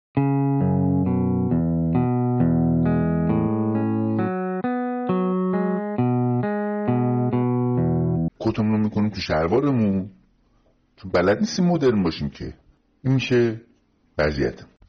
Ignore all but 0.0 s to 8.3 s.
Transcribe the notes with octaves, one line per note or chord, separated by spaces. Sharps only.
C#3
F#2
B2
E2
B2
E2
G#3
A2
C#4
F#3
B3
F#3
G#3
B2
G#3
B2
B2
E2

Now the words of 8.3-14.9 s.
کتمون رو می‌کنیم تو شلوارمون. چون بلد نیستیم مدرن باشیم که. این میشه وضعیت.